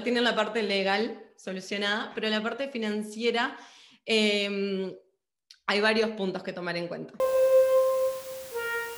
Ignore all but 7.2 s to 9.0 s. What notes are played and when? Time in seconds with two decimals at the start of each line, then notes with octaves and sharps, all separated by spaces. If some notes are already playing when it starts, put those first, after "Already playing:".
Already playing: C5
8.53 A#4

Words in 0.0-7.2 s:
tienen la parte legal solucionada, pero la parte financiera em, hay varios puntos que tomar en cuenta.